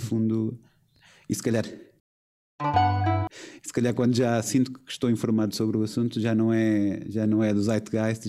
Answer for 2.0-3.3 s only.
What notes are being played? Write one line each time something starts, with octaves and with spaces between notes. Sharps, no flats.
D3 D4
G2 B3 F#5
E4